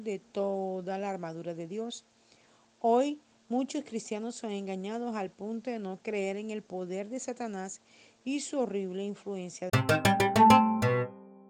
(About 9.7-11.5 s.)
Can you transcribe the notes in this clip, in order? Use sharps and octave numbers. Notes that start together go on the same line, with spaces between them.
C3
D#3
G3
G3
A3
C4
B2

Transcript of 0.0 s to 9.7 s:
de toda la armadura de Dios Hoy muchos cristianos son engañados al punto de no creer en el poder de Satanás y su horrible influencia